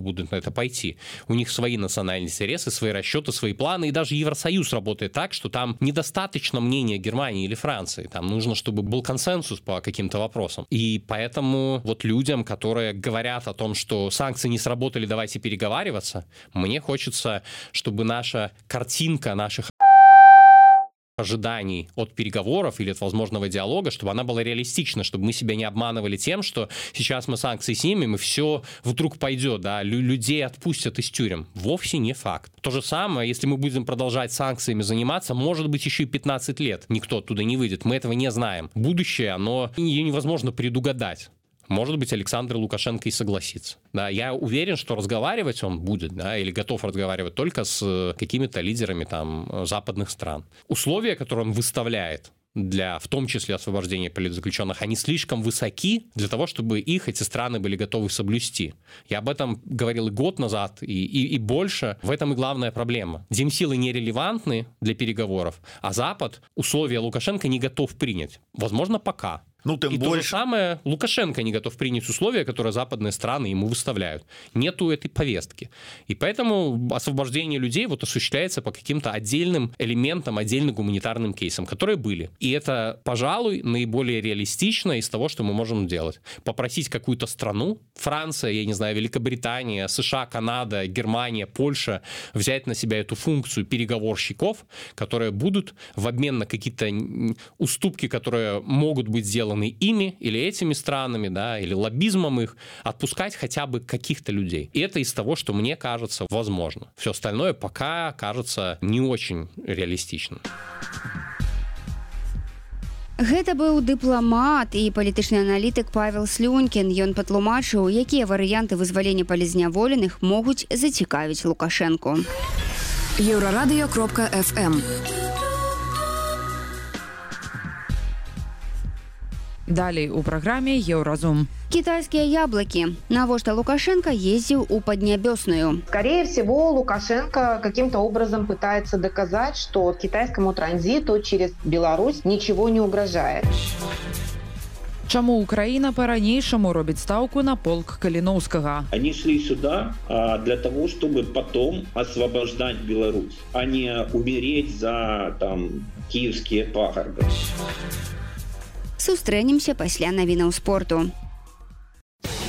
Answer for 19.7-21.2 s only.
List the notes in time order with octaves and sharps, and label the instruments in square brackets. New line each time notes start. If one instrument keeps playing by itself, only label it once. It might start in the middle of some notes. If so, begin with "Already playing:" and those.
[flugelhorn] G5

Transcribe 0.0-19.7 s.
будут на это пойти. У них свои национальные интересы, свои расчеты, свои планы, и даже Евросоюз работает так, что там недостаточно мнения Германии или Франции. Там нужно, чтобы был консенсус по каким-то вопросам. И поэтому вот людям, которые говорят о том, что санкции не сработали, давайте переговариваться, мне хочется, чтобы наша картинка наших